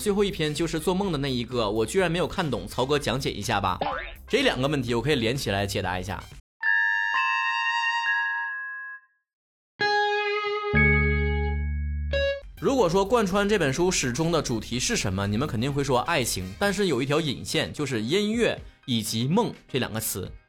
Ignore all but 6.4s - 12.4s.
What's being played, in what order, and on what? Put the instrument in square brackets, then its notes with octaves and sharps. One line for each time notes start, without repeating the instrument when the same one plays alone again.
[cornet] A#5 [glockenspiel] G#6 A6
[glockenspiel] C6 A#6 E7
G#6
[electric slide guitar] G#4 [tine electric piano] G#6
[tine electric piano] D2 G#6 C#7
[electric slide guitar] C#5